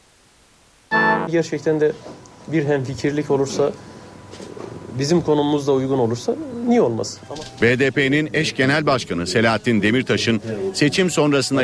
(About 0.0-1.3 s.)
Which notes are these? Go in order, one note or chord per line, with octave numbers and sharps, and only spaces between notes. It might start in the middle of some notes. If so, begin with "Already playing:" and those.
F#2 E3 A3 A5